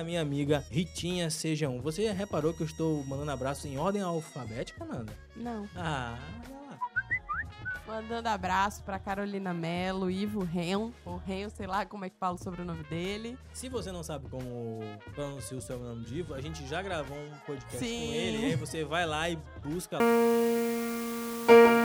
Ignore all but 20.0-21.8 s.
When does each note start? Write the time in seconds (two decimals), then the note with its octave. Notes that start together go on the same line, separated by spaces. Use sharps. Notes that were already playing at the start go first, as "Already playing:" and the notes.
Already playing: A#3 A#4
21.48 A#3 A#4
21.65 A#4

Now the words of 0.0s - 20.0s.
minha amiga Ritinha Seja Um. Você já reparou que eu estou mandando abraços em ordem alfabética, Nanda? Não. Ah, olha lá. Mandando abraço pra Carolina Mello, Ivo Ren, ou Ren, sei lá como é que fala o sobrenome dele. Se você não sabe como pronunciar o seu nome de Ivo, a gente já gravou um podcast Sim. com ele. E aí você vai lá e busca